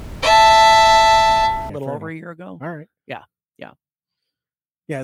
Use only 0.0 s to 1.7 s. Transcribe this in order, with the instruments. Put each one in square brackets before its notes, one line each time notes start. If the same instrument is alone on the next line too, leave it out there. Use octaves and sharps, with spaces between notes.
[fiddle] E5 A5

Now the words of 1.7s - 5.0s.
a little over a year ago. All right. Yeah, yeah. Yeah.